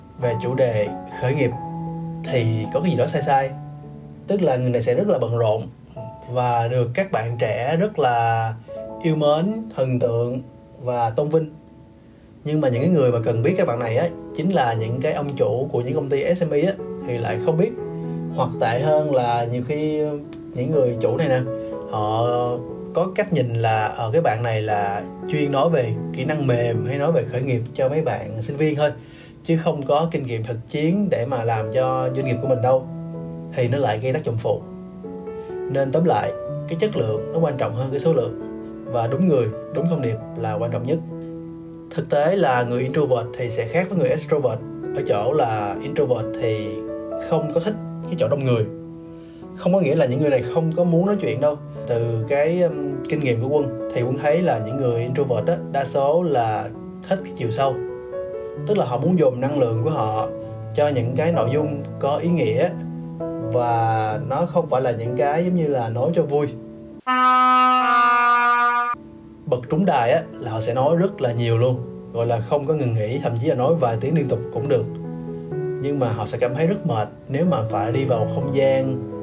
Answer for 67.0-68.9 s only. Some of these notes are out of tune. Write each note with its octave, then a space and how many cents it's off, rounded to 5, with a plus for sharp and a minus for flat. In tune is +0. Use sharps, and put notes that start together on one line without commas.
B3 +45
B3 -45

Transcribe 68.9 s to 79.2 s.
Bật trúng đài á, là họ sẽ nói rất là nhiều luôn. Gọi là không có ngừng nghỉ, thậm chí là nói vài tiếng liên tục cũng được. Nhưng mà họ sẽ cảm thấy rất mệt nếu mà phải đi vào không gian